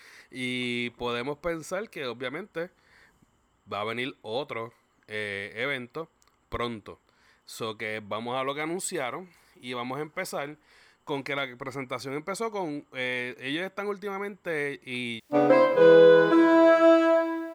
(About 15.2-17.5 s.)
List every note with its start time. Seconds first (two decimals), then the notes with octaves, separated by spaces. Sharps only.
15.32 C#3 B3 D4
15.50 E4 C5
15.77 E3 G#3 B4
16.31 E4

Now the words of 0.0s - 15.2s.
y podemos pensar que obviamente va a venir otro evento pronto. So que vamos a lo que anunciaron y vamos a empezar con que la presentación empezó con. Eh, ellos están últimamente, y